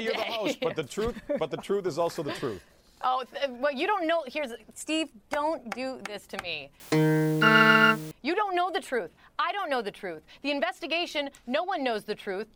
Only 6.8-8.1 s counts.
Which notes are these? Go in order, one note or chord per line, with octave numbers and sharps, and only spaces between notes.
D#3
A3 F6